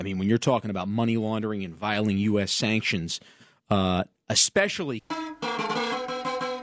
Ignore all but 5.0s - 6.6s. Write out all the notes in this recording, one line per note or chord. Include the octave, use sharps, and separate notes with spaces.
D#4
A3
G#3
G#3
A3
B3
B3
B3
B3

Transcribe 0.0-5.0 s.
mean, when you're talking about money laundering and violating U.S. sanctions, uh, especially